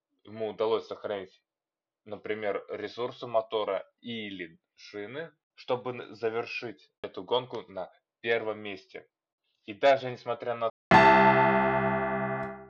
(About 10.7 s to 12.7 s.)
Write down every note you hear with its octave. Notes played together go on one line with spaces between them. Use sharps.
C2 A5